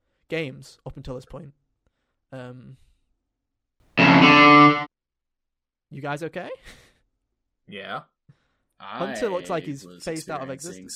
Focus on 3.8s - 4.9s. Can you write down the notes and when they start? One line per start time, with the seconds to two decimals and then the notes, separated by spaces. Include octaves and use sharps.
3.99 F2 C#3
4.23 D3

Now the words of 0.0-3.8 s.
games up until this point. Um,